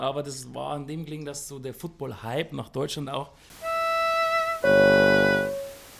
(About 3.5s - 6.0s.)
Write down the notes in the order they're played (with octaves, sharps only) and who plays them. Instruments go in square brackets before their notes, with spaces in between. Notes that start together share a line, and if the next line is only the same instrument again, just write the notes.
[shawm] E5
[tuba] G1 [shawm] B4 [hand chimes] C#5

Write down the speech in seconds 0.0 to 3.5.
Aber das war an dem gelingen, dass so der Football-Hype nach Deutschland auch